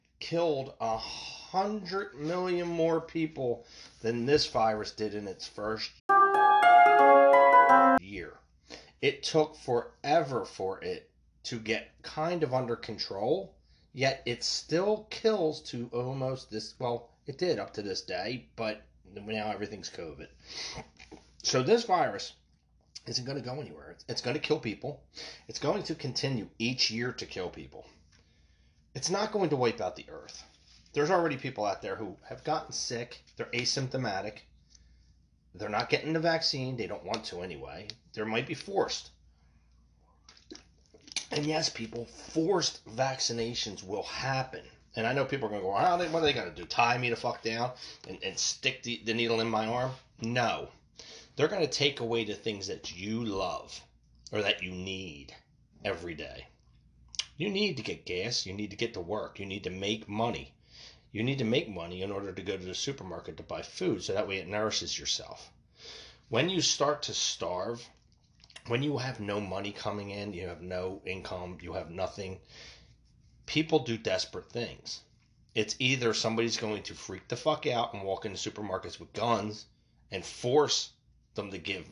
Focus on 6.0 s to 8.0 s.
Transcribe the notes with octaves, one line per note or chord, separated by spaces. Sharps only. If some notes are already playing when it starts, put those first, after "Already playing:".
G4
G#5
F5
G#4
C#4
B5
B4
C4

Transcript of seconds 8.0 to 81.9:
year it took forever for it to get kind of under control, yet it still kills to almost this. Well, it did up to this day, but now everything's COVID. So this virus isn't going to go anywhere. It's, it's going to kill people. It's going to continue each year to kill people. It's not going to wipe out the earth. There's already people out there who have gotten sick. They're asymptomatic. They're not getting the vaccine. They don't want to anyway. They might be forced. And yes, people, forced vaccinations will happen. And I know people are going to go, How what are they going to do? Tie me the fuck down and, and stick the, the needle in my arm? No. They're going to take away the things that you love or that you need every day. You need to get gas. You need to get to work. You need to make money. You need to make money in order to go to the supermarket to buy food so that way it nourishes yourself. When you start to starve, when you have no money coming in, you have no income, you have nothing, people do desperate things. It's either somebody's going to freak the fuck out and walk into supermarkets with guns and force them to give